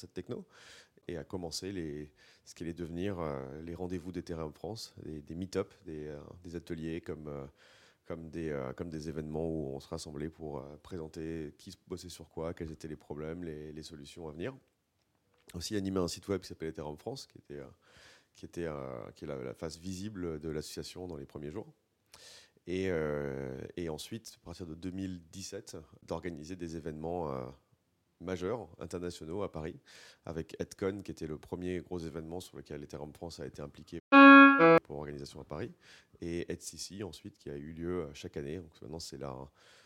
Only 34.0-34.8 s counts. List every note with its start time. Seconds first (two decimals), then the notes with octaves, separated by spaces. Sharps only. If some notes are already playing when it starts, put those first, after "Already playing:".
34.13 C#4
34.60 E3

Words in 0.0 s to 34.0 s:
cette techno et à commencer les, ce qui allait devenir les rendez-vous d'Ethereum France, des, des meet-up, des, ateliers comme, comme, des, euh, comme des événements où on se rassemblait pour euh, présenter qui bossait sur quoi, quels étaient les problèmes, les, solutions à venir. Aussi animer un site web qui s'appelle Ethereum France, qui était, euh, qui était qui est la, la face visible de l'association dans les premiers jours. Et, et ensuite, à partir de 2017, d'organiser des événements majeurs, internationaux à Paris, avec EdCon, qui était le premier gros événement sur lequel Ethereum France a été impliqué